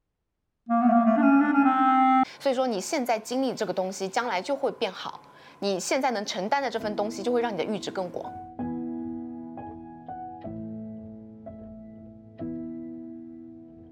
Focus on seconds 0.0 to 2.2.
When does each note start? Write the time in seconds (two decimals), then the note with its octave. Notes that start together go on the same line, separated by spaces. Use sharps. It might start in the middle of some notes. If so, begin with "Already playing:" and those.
0.69 A#3
0.82 B3
0.88 A3
0.93 A#3
1.05 A3
1.17 D4
1.22 C#4
1.40 D4
1.53 C#4
1.65 C4